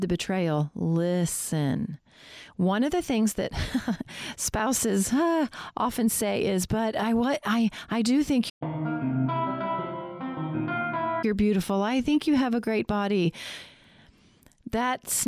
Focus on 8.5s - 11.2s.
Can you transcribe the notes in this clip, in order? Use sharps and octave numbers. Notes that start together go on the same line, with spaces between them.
D#3
A#3
C3
E4
G3
E4
F3
C4
D#3
A#2
F4
E4